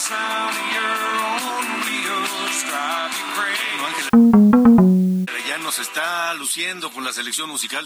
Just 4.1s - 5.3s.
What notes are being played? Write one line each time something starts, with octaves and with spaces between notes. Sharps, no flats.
A#3
G#3
B3
A#3
F#3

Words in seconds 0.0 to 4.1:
sound of your own wheels drive you crazy. Ángel